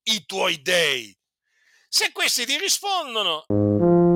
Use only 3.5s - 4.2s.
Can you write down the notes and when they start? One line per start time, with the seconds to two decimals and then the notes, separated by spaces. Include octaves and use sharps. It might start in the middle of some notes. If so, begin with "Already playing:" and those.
Already playing: G#2
3.80 F3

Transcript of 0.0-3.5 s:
i tuoi dei. Se questi ti rispondono,